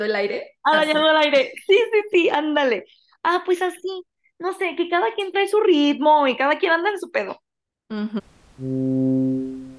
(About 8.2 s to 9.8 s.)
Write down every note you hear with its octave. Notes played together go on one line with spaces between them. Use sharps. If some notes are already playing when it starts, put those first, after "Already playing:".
C3